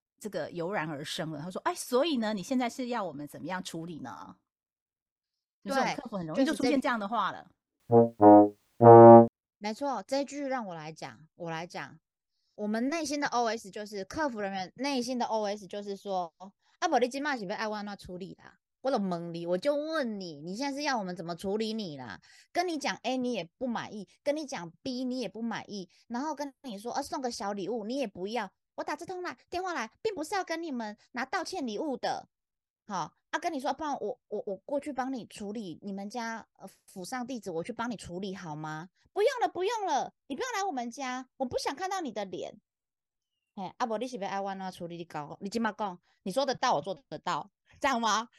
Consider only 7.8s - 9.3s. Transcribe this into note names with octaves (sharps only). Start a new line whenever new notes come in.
A#2
G#2
A#2